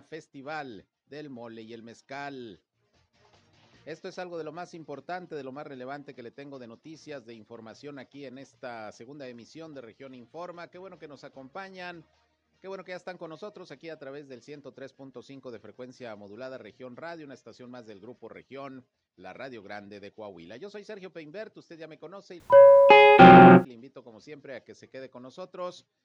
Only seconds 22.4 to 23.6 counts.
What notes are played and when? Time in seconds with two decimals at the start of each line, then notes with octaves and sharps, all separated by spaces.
22.50 C#5 B5
22.90 G#4
23.19 C3 F3 F#3 G5